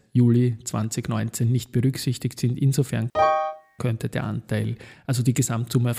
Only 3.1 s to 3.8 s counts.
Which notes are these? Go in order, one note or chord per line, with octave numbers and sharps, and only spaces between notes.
D#5 G5 C#6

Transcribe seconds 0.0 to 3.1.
Juli 2019 nicht berücksichtigt sind. Insofern